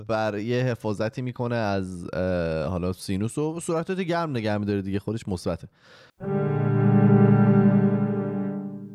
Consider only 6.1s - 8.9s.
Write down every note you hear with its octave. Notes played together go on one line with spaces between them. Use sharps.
A#2 D3 G3 G#3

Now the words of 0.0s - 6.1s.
بر یه حفاظتی می‌کنه از حالا سینوس و صورتت گرم نگه میداره دیگه. خودش مثبته.